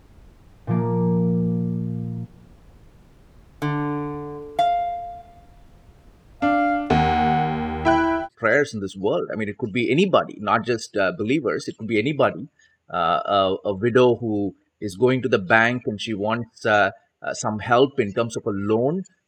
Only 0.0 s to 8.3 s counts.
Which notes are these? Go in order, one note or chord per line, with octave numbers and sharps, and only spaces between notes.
A#2 F3 A#3
D3
F5
D4 F5
D#2 F#5
E4 E5 G5 F#6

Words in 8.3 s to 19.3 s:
prayers in this world? I mean it could be anybody not just believers it could be anybody uh, a, a, widow who is going to the bank and she wants uh, uh, some help in terms of a loan,